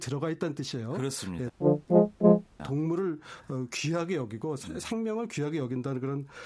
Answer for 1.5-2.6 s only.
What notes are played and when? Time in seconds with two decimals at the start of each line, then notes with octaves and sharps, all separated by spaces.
1.61 D3 F3
1.91 F3 G#3
2.22 F3 G#3